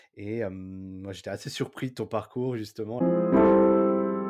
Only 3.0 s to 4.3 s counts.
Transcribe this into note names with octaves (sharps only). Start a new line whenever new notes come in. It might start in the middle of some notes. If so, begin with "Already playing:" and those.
Already playing: F3 G#3 C4 E4 G#4
G3 C4 E4 A4